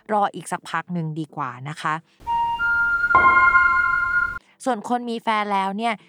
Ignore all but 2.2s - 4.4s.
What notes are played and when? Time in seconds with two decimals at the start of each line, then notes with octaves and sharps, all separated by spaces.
2.27 A#5
2.59 F6
3.15 C6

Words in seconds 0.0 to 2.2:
รออีกสักพักหนึ่งดีกว่านะคะ